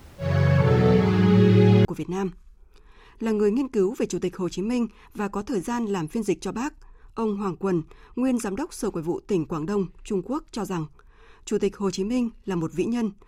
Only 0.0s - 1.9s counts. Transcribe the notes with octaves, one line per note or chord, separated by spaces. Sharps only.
F#2 C#3 E3 C#5
E2 B2 F#3 A4
G#2 F#3 G#4
A2 F#3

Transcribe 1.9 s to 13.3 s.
của Việt Nam. Là người nghiên cứu về Chủ tịch Hồ Chí Minh và có thời gian làm phiên dịch cho bác, ông Hoàng Quần, nguyên giám đốc Sở Ngoại vụ tỉnh Quảng Đông, Trung Quốc cho rằng Chủ tịch Hồ Chí Minh là một vĩ nhân,